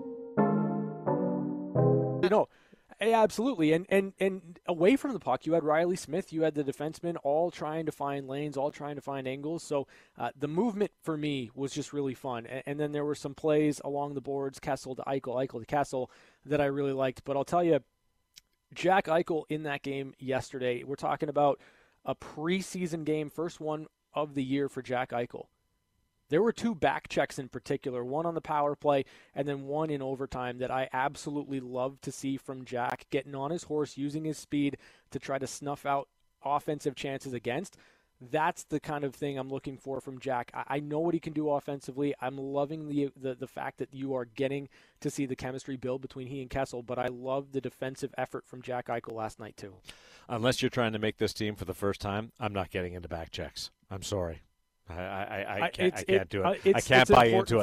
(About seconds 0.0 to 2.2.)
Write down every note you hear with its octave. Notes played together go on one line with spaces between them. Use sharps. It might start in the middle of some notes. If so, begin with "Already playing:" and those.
Already playing: C4 A#4
D#3 G#3 C#4 F4 A4
D3 F#3 B3 D4
C3 E3 G#3 C4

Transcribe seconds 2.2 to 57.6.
Yeah, you know. Absolutely, and and and away from the puck, you had Riley Smith, you had the defensemen, all trying to find lanes, all trying to find angles. So uh, the movement for me was just really fun, and, and, then there were some plays along the boards, Kessel to Eichel, Eichel to Kessel, that I really liked. But I'll tell you, Jack Eichel in that game yesterday. We're talking about a preseason game, first one of the year for Jack Eichel. There were two back checks in particular, one on the power play and then one in overtime that I absolutely love to see from Jack getting on his horse, using his speed to try to snuff out offensive chances against. That's the kind of thing I'm looking for from Jack. I, I know what he can do offensively. I'm loving the, the the fact that you are getting to see the chemistry build between he and Kessel, but I love the defensive effort from Jack Eichel last night too. Unless you're trying to make this team for the first time, I'm not getting into back checks. I'm sorry. I, I, I can't, I can't it, do it. Uh, I can't buy into it.